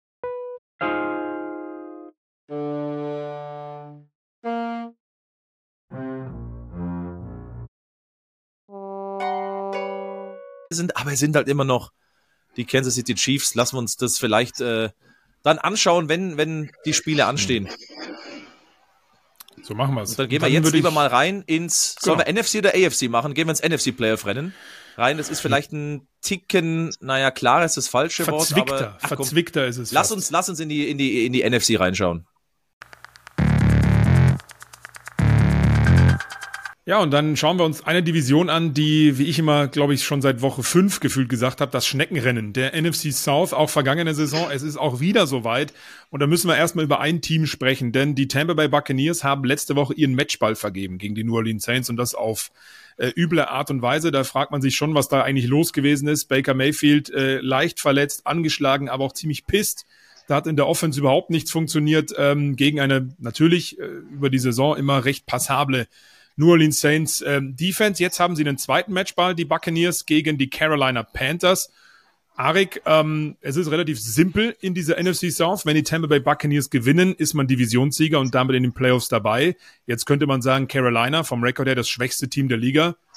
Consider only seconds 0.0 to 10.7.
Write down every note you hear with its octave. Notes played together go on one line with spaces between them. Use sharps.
B4
D#4 F4 G#4 C5 F5
D3
A#3
C3
A#1
F2
A#1
G3
F#5 A#5 C6
B4 C#5